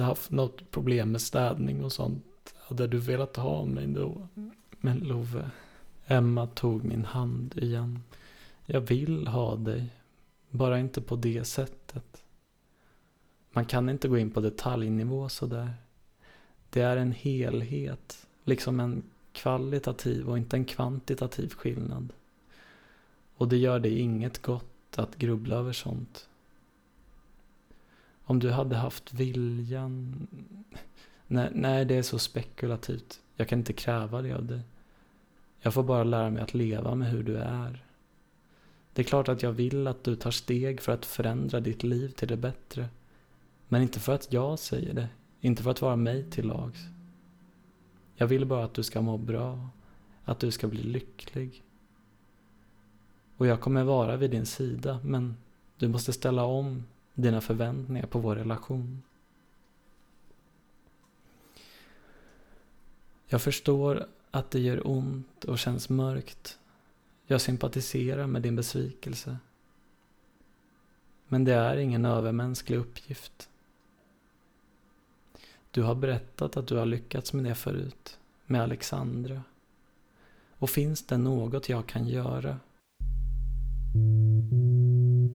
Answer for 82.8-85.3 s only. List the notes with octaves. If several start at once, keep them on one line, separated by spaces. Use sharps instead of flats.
F1
A2
B2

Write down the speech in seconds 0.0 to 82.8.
haft något problem med städning och sånt hade du velat ha mig då. Men Love, Emma tog min hand igen. Jag vill ha dig. Bara inte på det sättet. Man kan inte gå in på detaljnivå sådär. Det är en helhet, liksom en kvalitativ och inte en kvantitativ skillnad. Och det gör dig inget gott att grubbla över sånt. Om du hade haft viljan... Nej, nej, det är så spekulativt. Jag kan inte kräva det av dig. Jag får bara lära mig att leva med hur du är. Det är klart att jag vill att du tar steg för att förändra ditt liv till det bättre. Men inte för att jag säger det. Inte för att vara mig till lags. Jag vill bara att du ska må bra. Att du ska bli lycklig. Och jag kommer vara vid din sida, men du måste ställa om dina förväntningar på vår relation. Jag förstår att det gör ont och känns mörkt. Jag sympatiserar med din besvikelse. Men det är ingen övermänsklig uppgift. Du har berättat att du har lyckats med det förut, med Alexandra. Och finns det något jag kan göra